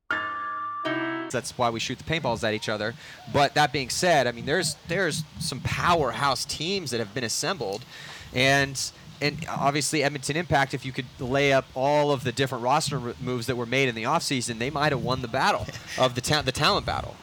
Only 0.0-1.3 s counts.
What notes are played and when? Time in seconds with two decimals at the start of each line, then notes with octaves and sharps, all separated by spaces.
0.11 G#2 D6 F6 G#6 A6
0.85 C3 D#4 E4 F#4